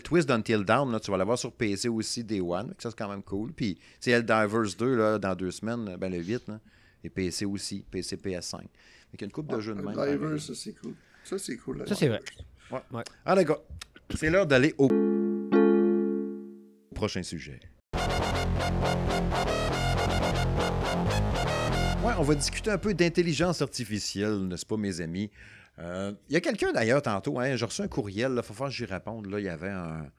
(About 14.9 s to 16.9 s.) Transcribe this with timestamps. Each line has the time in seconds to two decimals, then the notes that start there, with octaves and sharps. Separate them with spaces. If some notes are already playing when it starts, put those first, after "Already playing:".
Already playing: G#3 C#4 F4 A4
15.52 G#3 C#4 F4 A4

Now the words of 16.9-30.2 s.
prochain sujet. Ouais, on va discuter un peu d'intelligence artificielle, n'est-ce pas, mes amis? Euh, Il y a quelqu'un d'ailleurs tantôt, hein, j'ai reçu un courriel, il faut faire que j'y réponde. Là, il y avait un,